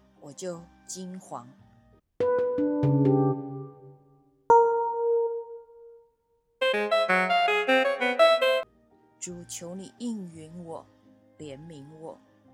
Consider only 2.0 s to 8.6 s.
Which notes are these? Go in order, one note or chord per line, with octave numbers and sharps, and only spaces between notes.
B4
B4
D4
C#3
G4
A#4
C5
G#3
E5
F#3
F5
G#4
C4
C#5
B3
E5
C5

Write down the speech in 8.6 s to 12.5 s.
主，求你应允我，怜悯我，